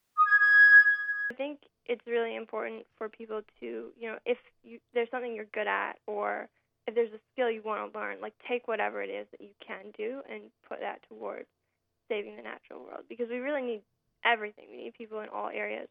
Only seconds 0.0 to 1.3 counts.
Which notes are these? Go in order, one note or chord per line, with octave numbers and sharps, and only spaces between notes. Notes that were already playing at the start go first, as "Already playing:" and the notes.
D#6
G#6
G#6